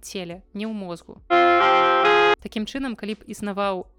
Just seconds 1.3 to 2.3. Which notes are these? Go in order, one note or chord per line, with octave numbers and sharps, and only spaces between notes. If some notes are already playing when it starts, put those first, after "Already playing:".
Already playing: C4 F4
F3 G4
F3 G#4